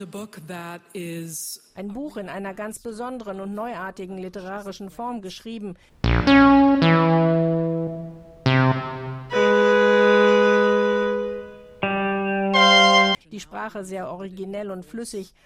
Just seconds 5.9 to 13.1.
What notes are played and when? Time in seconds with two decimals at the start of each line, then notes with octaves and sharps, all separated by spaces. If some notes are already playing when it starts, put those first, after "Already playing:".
6.04 A#1
6.27 C#4
6.82 E3
8.46 C3
9.31 G#3 B4
11.83 G3
12.55 C5 F5 C6